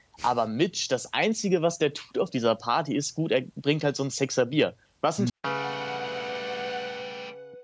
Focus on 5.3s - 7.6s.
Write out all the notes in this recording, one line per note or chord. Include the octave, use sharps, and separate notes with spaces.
C#3 G3 A3 B4 F#5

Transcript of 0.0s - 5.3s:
Aber Mitch, das Einzige, was der tut auf dieser Party, ist gut, er bringt halt so ein Sexer-Bier. Was ein mhm.